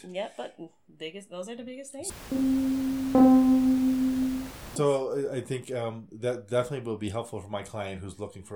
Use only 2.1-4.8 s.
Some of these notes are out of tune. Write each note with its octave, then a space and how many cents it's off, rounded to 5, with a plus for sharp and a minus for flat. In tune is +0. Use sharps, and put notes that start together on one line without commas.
C4 +25
C4 -15